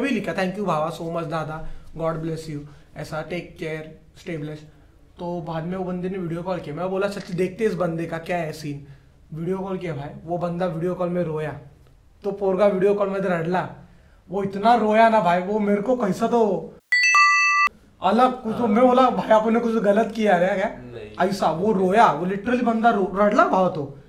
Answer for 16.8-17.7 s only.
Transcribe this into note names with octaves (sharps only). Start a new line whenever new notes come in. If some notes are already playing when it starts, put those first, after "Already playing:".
B6
E7
D6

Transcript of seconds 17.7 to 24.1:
अलग कुछ तो मैं बोला भाई आपने कुछ गलत किया है क्या? ऐसा वो रोया वो लिटरली बंदा रडला भावा तो।